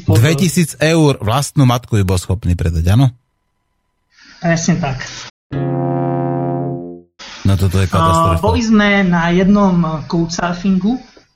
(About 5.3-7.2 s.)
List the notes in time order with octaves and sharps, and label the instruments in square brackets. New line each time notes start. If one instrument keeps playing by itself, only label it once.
[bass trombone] F2 [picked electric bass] C#3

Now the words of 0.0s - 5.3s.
Potom. 2000 eur vlastnú matku by bol schopný predať, áno? Presne tak.